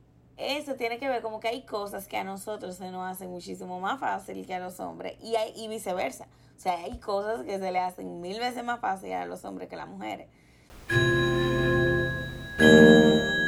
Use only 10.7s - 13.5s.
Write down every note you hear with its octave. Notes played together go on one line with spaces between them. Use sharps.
A1 E2 C3 F4 G#6
D#2 F3 G3 A3 A#3 G#6 G7